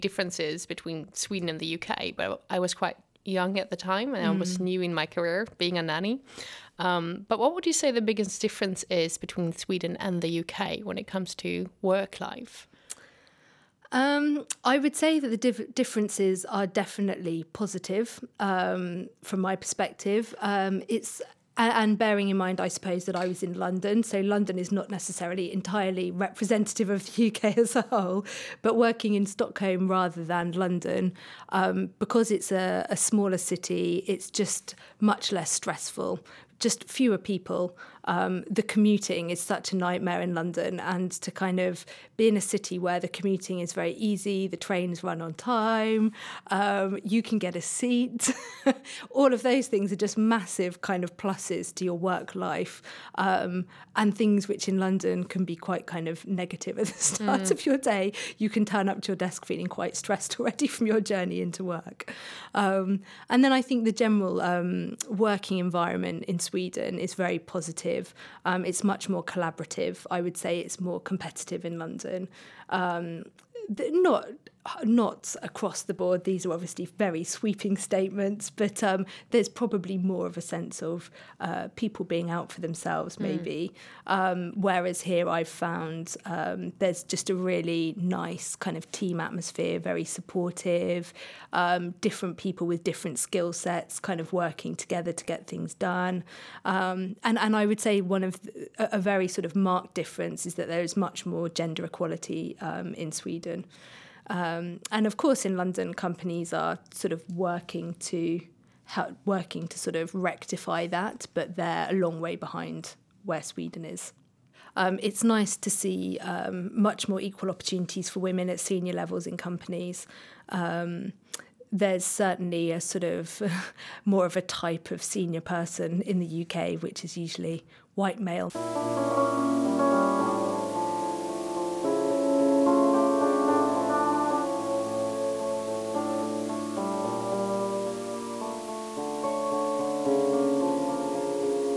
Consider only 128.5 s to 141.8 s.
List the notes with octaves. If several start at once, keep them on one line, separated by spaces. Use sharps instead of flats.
A#2 E4
D4
A#2
C#4
A#3
C#4
A#3
G3
C#4
G3
A2 D4
F3
F3
A2
A3
F3
C#3 E4
C#3
C#3
A3 F4
A3 G4
C#3 D4
A2 D4
E4
F3
D4
F3
D4
A2 C#4
A2
A2
A2
A3
A2
A2 D4
A2
A3
G3
A#2
G3
G3
A#3
A#3
A3
A3
D3
A3 C#5
D3
D3
C#3
A#3
F3
A#3
A#3
C#3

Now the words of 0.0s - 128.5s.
differences between Sweden and the UK but I was quite young at the time and mm. I was hmm. new in my career being a nanny um, but what would you say the biggest difference is between Sweden and the UK when it comes to work life um, I would say that the dif- differences are definitely positive um, from my perspective. Um, it's and, bearing in mind, I suppose, that I was in London, so London is not necessarily entirely representative of the UK as a whole, but working in Stockholm rather than London, um, because it's a, a smaller city, it's just much less stressful just fewer people. Um, the commuting is such a nightmare in London, and to kind of be in a city where the commuting is very easy, the trains run on time, um, you can get a seat. All of those things are just massive kind of pluses to your work life, um, and things which in London can be quite kind of negative at the start mm. of your day. You can turn up to your desk feeling quite stressed already from your journey into work. Um, and then I think the general um, working environment in Sweden is very positive. Um, it's much more collaborative. I would say it's more competitive in London. Um, not not across the board. These are obviously very sweeping statements, but um, there's probably more of a sense of uh, people being out for themselves, mm. maybe. Mm. Um, whereas here, I've found um, there's just a really nice kind of team atmosphere, very supportive, um, different people with different skill sets, kind of working together to get things done. Um, and and I would say one of the, a, a, very sort of marked difference is that there is much more gender equality um, in Sweden. Um, and of course, in London, companies are sort of working to help, working to sort of rectify that, but they're a long way behind where Sweden is. Um, it's nice to see um, much more equal opportunities for women at senior levels in companies. Um, there's certainly a sort of more of a type of senior person in the UK, which is usually white male,